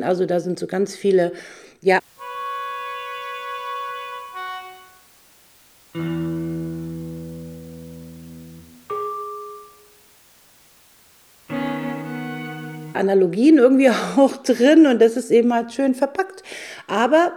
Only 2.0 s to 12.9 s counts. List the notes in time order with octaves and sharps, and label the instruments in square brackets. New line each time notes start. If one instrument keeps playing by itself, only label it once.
[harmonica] B4 C#5
F#4 F#5
[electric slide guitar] E2 E3
[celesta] G#4 D6
[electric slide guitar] D#3 [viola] B3 C#4
[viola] B3 F#5